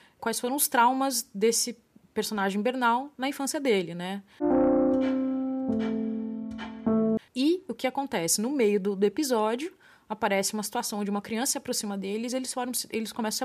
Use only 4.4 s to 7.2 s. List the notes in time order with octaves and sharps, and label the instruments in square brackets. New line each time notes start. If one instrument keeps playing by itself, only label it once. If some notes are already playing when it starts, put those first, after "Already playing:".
Already playing: [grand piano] D4 F4
C4
A3
A3